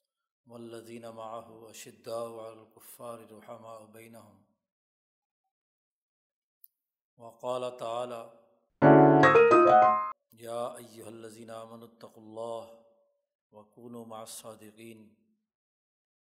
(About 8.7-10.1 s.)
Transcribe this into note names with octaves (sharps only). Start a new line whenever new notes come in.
D3 C#4 E4 F#4 G#4 D5
C5 C#6 D#6 E6 G#6 A#6
A#4 D#7
D#4 F4 D#6
C5 D#5 F#5
C6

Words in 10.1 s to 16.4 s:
یا ایہا الذین آمنوا اتقوا اللہ وکونوا مع الصادقین۔